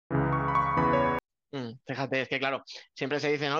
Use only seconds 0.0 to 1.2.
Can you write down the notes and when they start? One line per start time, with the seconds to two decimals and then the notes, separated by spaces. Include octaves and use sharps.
0.10 C#2 C#3 E3
0.33 C#6
0.48 B5
0.55 C#6
0.77 E2 C#3 E3 B5
0.93 C#5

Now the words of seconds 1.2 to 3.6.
Mm, fíjate, es que claro, siempre se dice, ¿no?